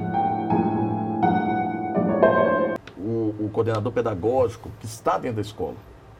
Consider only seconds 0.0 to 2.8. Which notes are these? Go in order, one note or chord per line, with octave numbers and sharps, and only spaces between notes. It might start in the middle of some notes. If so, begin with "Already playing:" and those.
Already playing: A2 F3 G#3 F#5
G5
A2 F3 G#3 G#5
A2 F3 G#3 F#5
A2 F3 G#3 D5
C#5
C5
C#5